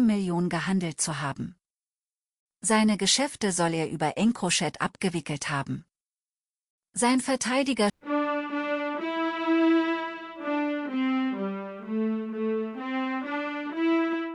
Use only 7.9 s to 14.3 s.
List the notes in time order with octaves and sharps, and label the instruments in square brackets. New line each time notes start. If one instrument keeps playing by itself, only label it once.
[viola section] D4
D4
E4
D4
C4
G3
A3
A3
C4
D4
E4